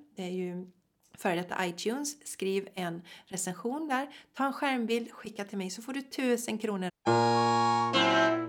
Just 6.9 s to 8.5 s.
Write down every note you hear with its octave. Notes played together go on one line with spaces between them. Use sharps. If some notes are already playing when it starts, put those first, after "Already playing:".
A#2 A#4 G#5
C#6
F#2 C4 E4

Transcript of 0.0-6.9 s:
Det är ju före detta iTunes. Skriv en recension där, ta en skärmbild, skicka till mig så får du tusen kronor